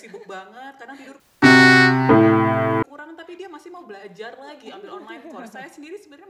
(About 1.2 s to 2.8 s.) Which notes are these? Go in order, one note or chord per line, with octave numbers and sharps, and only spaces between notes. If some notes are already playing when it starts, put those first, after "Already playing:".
C3 F#4
A2